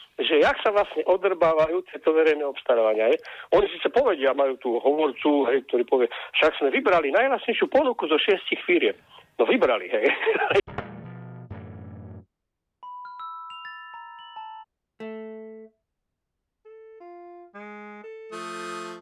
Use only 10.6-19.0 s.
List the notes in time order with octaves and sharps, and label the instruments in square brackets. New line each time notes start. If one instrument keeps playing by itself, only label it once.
[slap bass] D1 C2
E2 A#2 G3 A3
B2 F3
F#2 A2 D3 E3
[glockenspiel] B5
F6
E6
F7
A6
A#5
F#7
A5
[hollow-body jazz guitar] A3
[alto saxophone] A4
F4
G#3
A4
[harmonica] F3 A3 D#6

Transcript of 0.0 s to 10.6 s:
že jak sa vlastne odrbávajú tieto verejné obstarávania. Je. Oni sa povedia, majú tu hovorcu, hej, ktorý povie, však sme vybrali najlasnejšiu ponuku zo šiestich firiem. No vybrali, hej.